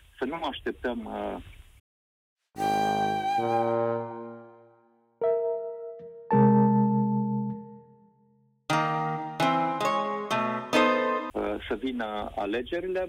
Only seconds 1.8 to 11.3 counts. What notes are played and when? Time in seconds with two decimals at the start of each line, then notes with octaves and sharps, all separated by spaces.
2.57 G#1 G5
3.38 A#2
5.22 A#4 E5
6.31 C3 G#3 A#4 A5
8.70 D#3 A#3
9.40 E3 C4
9.80 G#3 C#5
10.31 B2 A3
10.73 B3 D#4 A4 C5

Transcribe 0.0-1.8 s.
să nu așteptăm uh, Uh,